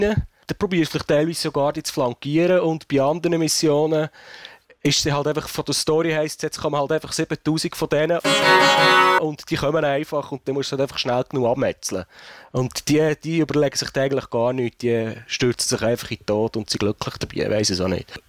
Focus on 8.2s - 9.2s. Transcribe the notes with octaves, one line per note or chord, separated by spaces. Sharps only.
G#3 C#4
F#3 B3
G#3 C#4
F#3 B3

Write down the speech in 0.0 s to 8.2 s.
Dann probierst du teilweise sogar die zu flankieren und bei anderen Missionen ist sie halt einfach von der Story heisst, jetzt kommen halt einfach 7000 von denen